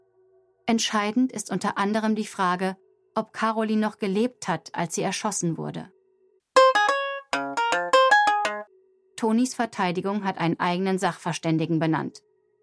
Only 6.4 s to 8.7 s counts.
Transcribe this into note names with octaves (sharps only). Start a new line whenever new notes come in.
C5
G#4
C#5
C#3
A#4
F3
C5
G#5
G#4
G#3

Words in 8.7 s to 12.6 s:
Tonis Verteidigung hat einen eigenen Sachverständigen benannt.